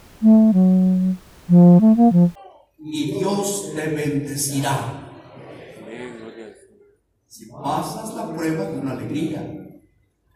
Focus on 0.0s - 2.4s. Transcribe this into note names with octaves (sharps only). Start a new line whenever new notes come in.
A3
F#3
F3
A3
A#3
F3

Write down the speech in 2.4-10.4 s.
y Dios te bendecirá. Si pasas la prueba con alegría.